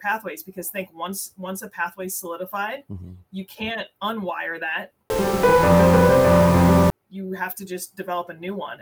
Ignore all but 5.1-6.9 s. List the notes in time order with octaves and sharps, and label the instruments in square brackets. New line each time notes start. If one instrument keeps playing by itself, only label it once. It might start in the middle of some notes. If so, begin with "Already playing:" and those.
Already playing: [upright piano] A4 C5
[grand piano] G3
G3
[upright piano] B4
[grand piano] E3
[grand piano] F2 [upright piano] D5
[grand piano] G3 [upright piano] C5
[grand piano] G3 [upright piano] B4
[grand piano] C3 [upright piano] C5
[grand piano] F2 [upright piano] D5
[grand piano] C3
F2
G3